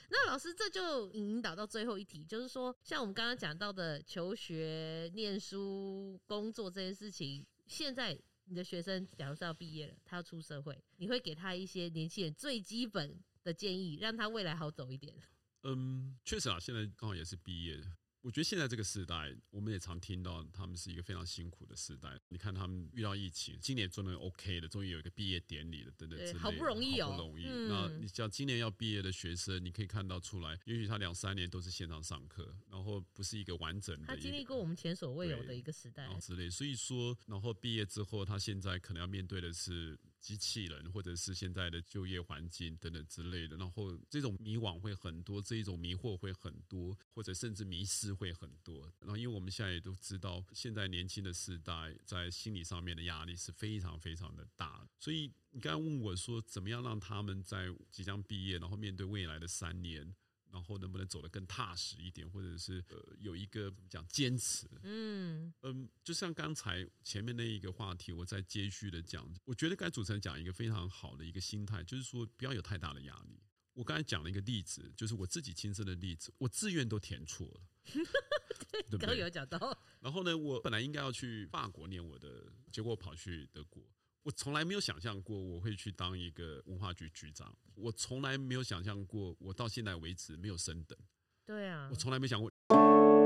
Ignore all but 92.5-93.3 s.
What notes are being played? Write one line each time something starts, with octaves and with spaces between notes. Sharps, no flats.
D3 A3 C#5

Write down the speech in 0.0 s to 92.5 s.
那老师，这就引导到最后一题，就是说，像我们刚刚讲到的求学、念书、工作这件事情，现在你的学生假如是要毕业了，他要出社会，你会给他一些年轻人最基本的建议，让他未来好走一点。嗯，确实啊，现在刚好也是毕业。我觉得现在这个时代，我们也常听到他们是一个非常辛苦的时代。你看他们遇到疫情，今年做的 OK 的，终于有一个毕业典礼了，等等之类的，好不容易哦，好不容易。嗯、那你像今年要毕业的学生，你可以看到出来，也许他两三年都是线上上课，然后不是一个完整的。他经历过我们前所未有的一个时代之类。所以说，然后毕业之后，他现在可能要面对的是。机器人，或者是现在的就业环境等等之类的，然后这种迷惘会很多，这一种迷惑会很多，或者甚至迷失会很多。然后，因为我们现在也都知道，现在年轻的世代在心理上面的压力是非常非常的大。所以，你刚才问我说，怎么样让他们在即将毕业，然后面对未来的三年？然后能不能走得更踏实一点，或者是呃有一个讲坚持，嗯嗯，就像刚才前面那一个话题，我再接续的讲，我觉得该主持人讲一个非常好的一个心态，就是说不要有太大的压力。我刚才讲了一个例子，就是我自己亲身的例子，我志愿都填错了，对，刚有讲到。然后呢，我本来应该要去法国念我的，结果跑去德国。我从来没有想象过我会去当一个文化局局长，我从来没有想象过我到现在为止没有升等。对啊，我从来没想过。